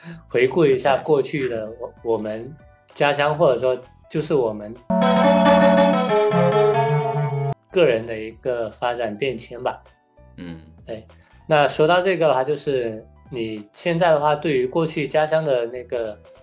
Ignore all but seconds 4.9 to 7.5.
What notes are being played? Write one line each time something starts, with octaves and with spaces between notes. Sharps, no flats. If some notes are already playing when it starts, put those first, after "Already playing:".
Already playing: F#3 A3
B3
B3
C#4
C#4
C#4
C#4
B3
G#3
C#3 F3 G#3
D3 G#3
C#3 A3
D3
C#3
D3
C#3